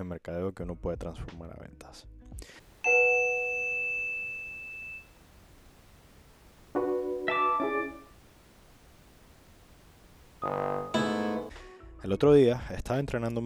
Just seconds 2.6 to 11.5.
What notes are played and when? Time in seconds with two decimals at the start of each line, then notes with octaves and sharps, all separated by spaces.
2.84 B4 F#5 A5 E7
6.75 D4 F#4 B4
7.28 E5 A5 D6
7.60 C#4 E4 G#4 D5
10.42 G1 D#6
10.94 G#2 A3 B3 E4